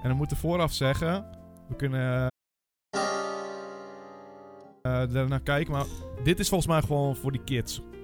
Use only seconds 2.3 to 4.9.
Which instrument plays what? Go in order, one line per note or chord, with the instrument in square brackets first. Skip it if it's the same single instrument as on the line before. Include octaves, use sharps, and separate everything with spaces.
[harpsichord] G2 C#3 F4 G4 D#5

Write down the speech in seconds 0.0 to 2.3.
En we moeten vooraf zeggen, we kunnen